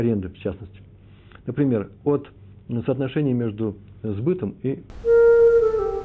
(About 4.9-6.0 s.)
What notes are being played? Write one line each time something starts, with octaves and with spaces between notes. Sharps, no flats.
A#4
A#4
A4
G4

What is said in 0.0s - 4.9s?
аренды, в частности. Например, от соотношения между сбытом и